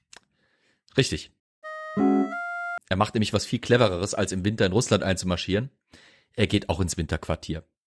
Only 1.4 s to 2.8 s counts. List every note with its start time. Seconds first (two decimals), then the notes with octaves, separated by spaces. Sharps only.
1.64 D#5
1.97 G#3 C#4 F#4 E5
2.31 F5